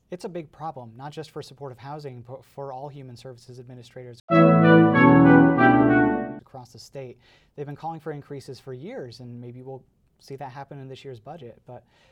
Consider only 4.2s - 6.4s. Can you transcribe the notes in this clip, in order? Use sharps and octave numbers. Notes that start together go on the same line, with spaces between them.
A2 E3 B3 C#5 E5
B4 D5
E2 B2 F#3 C#4 A4 C#5
G4 B4
C#2 B2 A3 D4 E4 G4
F#4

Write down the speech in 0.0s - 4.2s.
It's a big problem, not just for supportive housing, but for all human services administrators